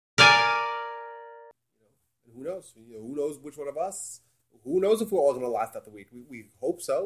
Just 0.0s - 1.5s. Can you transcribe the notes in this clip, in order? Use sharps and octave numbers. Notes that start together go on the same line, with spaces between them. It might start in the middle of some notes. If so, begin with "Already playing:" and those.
A#4 D5 F5 G#5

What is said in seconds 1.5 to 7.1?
you know, and who knows? You know, who knows which one of us Who knows if we're all going to last out the week? We, we hope so.